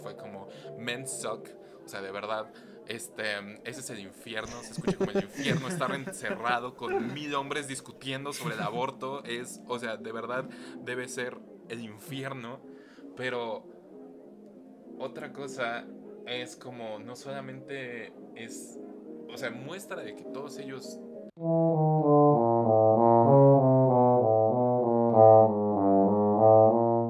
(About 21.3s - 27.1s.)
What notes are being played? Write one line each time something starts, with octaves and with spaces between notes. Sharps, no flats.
E3
D#3
D3
A#2
A2
A#2
C#3
C3
B2
A2
B2
A#2
A2
G#2
G2
G#2
A2
A#2